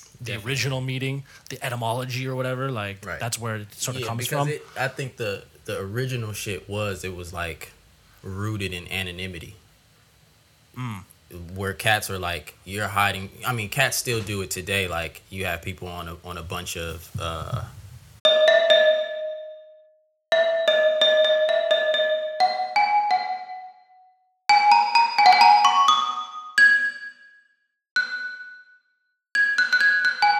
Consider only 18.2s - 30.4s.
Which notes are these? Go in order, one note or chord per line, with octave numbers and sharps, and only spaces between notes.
D#5
E5
D#5
E5
D#5
D#5
D#5
E5
D#5
D#5
F#5
G#5
F#5
G#5
A#5
A#5
G#5
F#5
G#5
A#5
C#6
D#6
G#6
F#6
G#6
F#6
F#6
G#6
F#6
G#5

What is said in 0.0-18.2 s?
Definitely. original meaning, the etymology or whatever, like Right. that's where it sort of yeah, comes from. It, I think the the original shit was it was like rooted in anonymity. Mm. Where cats are like you're hiding. I mean, cats still do it today. Like you have people on a on a bunch of uh,